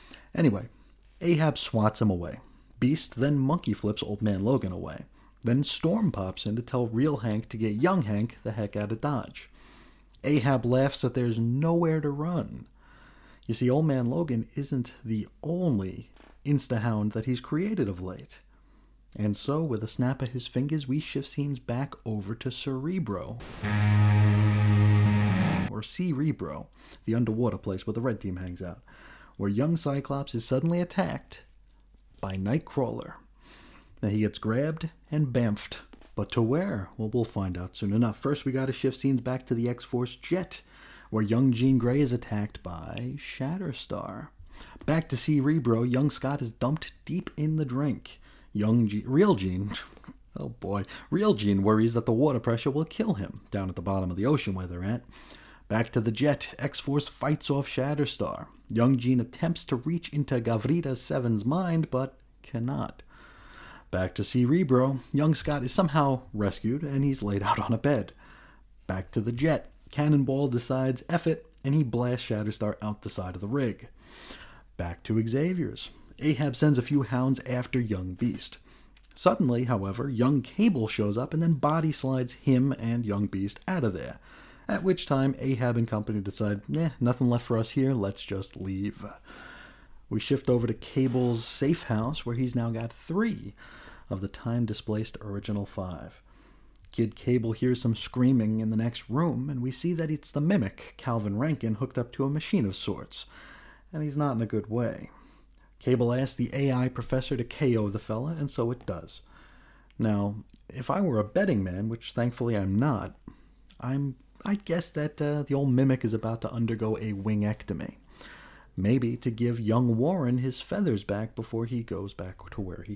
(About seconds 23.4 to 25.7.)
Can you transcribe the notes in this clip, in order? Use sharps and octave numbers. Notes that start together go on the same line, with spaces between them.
G#2
G#2
F#2
D#3